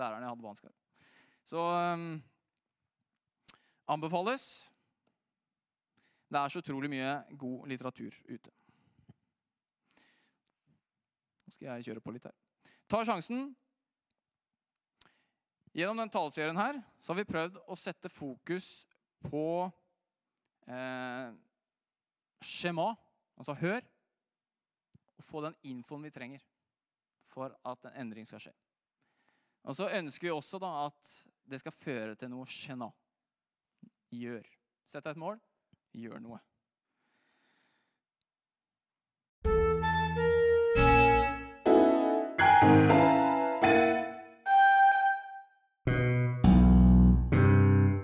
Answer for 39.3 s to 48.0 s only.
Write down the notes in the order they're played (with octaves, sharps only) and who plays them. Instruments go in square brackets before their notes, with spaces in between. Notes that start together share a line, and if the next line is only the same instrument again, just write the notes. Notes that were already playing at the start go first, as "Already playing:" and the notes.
[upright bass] E2 [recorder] A4
[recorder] A5
A#4
[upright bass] A#1 A#2 [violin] C#4 E6
[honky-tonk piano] B3 C#4 D#4 E4 F#4 A4
G5 G#5 A#5 F#6 G#6 C7
G#2 D#3 C4
C#4 E4 B4 F5 A5 A#5
A#3 E4 F#5 A6 D#7
[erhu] G5
[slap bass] B2
B1 E2
G2 C3